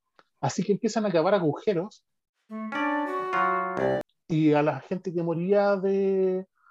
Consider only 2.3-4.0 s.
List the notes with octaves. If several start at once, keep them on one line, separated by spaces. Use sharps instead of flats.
A3
C#4 D4 D5
F#4
F#3 F4
C2 D5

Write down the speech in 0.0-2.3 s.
Así que empiezan a cavar agujeros